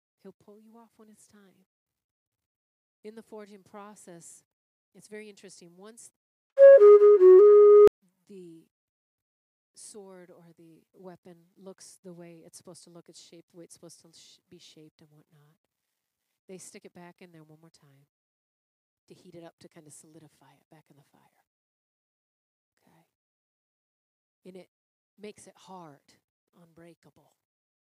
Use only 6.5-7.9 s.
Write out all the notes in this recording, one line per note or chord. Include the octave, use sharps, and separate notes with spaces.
C#5
G#4
G#4
F#4
G#4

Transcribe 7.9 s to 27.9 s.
the sword or the weapon looks the way it's supposed to look, it's shaped the way it's supposed to sh- be shaped and whatnot, they stick it back in there one more time to heat it up to kind of solidify it back in the fire. Okay? And it makes it hard, unbreakable.